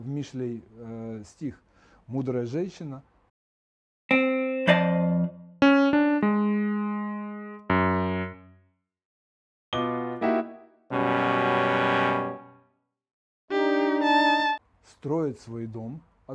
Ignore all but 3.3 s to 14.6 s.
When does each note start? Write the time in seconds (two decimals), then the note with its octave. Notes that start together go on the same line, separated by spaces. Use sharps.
4.11 C4
4.67 F2 C5 D5 D#5 A5
5.62 C#4
5.93 D4
6.22 G#3
7.70 F#2
9.73 B2 B3 F4 D#5 D6 G7
10.21 A#3 D#4 E4 F#4 G4 E5
10.92 F#2 B2 G3 C#4
13.51 D4 D#4 G4
14.04 A5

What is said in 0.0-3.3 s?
в Мишлей э, стих. Мудрая женщина